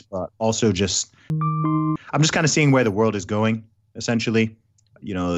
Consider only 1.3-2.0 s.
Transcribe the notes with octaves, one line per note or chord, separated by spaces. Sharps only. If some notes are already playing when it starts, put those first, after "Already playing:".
Already playing: D#3
D6
D#4 C6